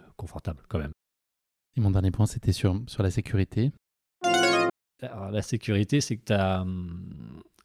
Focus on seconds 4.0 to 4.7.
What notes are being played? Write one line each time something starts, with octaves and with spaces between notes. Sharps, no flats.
A1 A2 F3 C4 F4 F5
F#5
C#5
D#5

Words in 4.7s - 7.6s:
Alors, la sécurité, c'est que tu as hum,